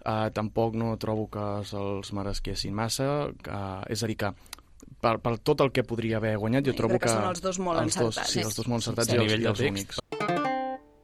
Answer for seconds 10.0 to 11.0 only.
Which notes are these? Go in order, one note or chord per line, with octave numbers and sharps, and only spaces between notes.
A4
G#3
F3
D4
C4